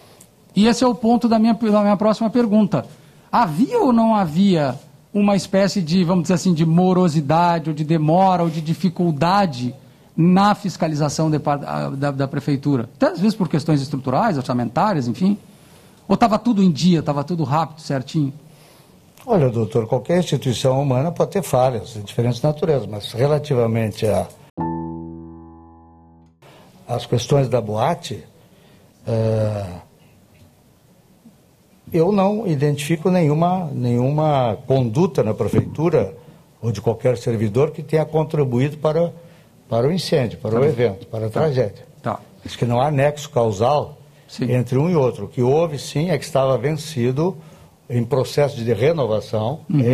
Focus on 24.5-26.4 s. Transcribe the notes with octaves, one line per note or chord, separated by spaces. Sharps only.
E2 A5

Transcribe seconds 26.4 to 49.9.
às questões da boate, eh, eu não identifico nenhuma, nenhuma conduta na prefeitura ou de qualquer servidor que tenha contribuído para, para o incêndio, para o Tá. evento, para a Tá. tragédia. Tá. Acho que não há nexo causal entre um e outro. O que houve, sim, é que estava vencido em processo de renovação, Uhum.